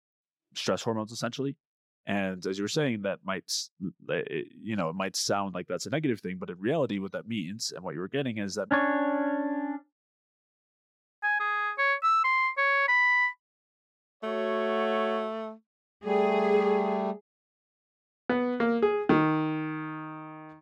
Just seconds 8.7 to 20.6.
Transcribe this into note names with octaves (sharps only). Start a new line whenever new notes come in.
C#4 D4 C#5
G#5
G#4
C#5
E6
C6
C#5
B5
A3 F#4 C#5
G3 A3 G#4
B3
A#3
G#4
D#3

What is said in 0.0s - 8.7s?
stress hormones, essentially. And as you were saying, that might, you know, it might sound like that's a negative thing, but in reality, what that means and what you were getting is that